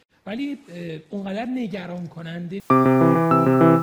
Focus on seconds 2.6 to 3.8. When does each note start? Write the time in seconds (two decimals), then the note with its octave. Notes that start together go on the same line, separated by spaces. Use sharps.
2.70 C3 D6
2.85 C3
3.01 E3
3.15 E3
3.31 C3 E6
3.46 C3
3.61 E3